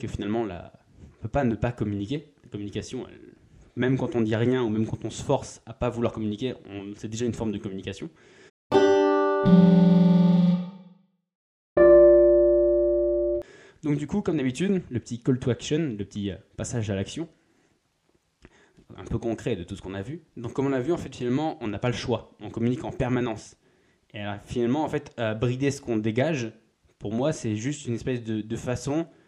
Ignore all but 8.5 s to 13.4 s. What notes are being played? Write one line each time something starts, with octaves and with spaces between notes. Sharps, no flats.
D4 G4
F3 G3
A1 F4 D5